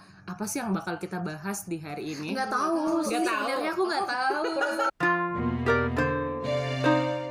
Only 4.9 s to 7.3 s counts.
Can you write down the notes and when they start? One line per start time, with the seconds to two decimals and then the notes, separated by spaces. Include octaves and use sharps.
5.00 F3 F4
5.31 E2 B2 A#3
5.66 G4 A#4 D5
5.96 D3 C5
6.43 C3 D5 F5
6.84 D#4 C5